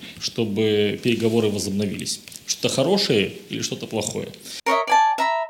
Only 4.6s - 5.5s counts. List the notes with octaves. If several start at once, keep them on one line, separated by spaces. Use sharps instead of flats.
A#4 C#5 D#5 E5
D5 G#5 A5
E5 A#5 B5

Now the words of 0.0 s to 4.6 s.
чтобы переговоры возобновились? Что-то хорошее или что-то плохое?